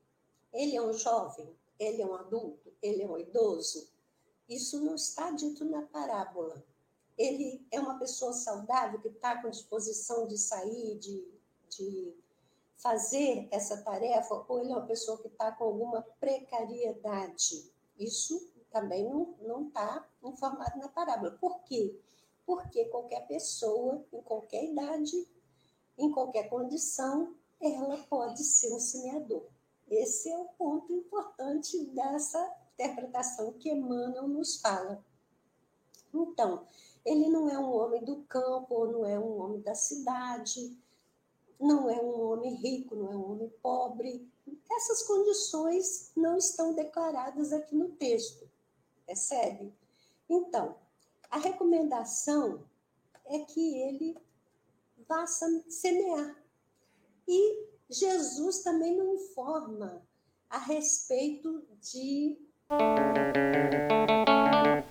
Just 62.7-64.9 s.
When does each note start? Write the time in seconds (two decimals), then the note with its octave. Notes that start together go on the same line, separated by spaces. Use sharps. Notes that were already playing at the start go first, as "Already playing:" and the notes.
Already playing: D4
62.79 A3
62.97 C#3
63.15 C#3
63.35 C#3
63.54 D3
63.72 D3
63.90 A3
64.08 A3
64.27 A3 C#4
64.46 D3
64.53 D4
64.65 D3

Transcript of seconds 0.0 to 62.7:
Ele é um jovem? ele é um adulto, ele é um idoso. Isso não está dito na parábola. Ele é uma pessoa saudável que está com disposição de sair, de, de fazer essa tarefa, ou ele é uma pessoa que está com alguma precariedade. Isso também não está informado na parábola. Por quê? Porque qualquer pessoa, em qualquer idade, em qualquer condição, ela pode ser um semeador. Esse é o ponto importante dessa interpretação que Emmanuel nos fala. Então, ele não é um homem do campo, não é um homem da cidade, não é um homem rico, não é um homem pobre. Essas condições não estão declaradas aqui no texto, percebe? Então, a recomendação é que ele vá semear. E Jesus também não informa a respeito de